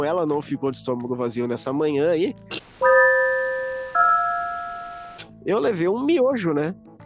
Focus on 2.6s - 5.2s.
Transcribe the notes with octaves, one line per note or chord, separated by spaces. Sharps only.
C5 B5 D#6 G6 A6
F5 E6 F6 G#6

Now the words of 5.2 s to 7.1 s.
eu levei um miojo, né?